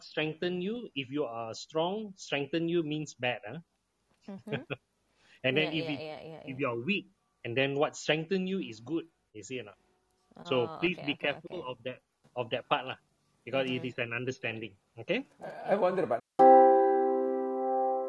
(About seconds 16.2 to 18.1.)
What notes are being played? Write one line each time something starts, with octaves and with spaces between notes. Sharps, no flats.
C4 E4 G4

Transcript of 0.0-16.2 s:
strengthen you? If you are strong, strengthen you means bad, huh? Mhm. And then Yeah, if yeah, it, yeah, yeah, if you are weak, and then what strengthen you is good. You see or not? So Oh, please okay, be okay, careful okay. of that of that part lah, because Mm-hmm. it is an understanding. Okay. I I wonder, Pak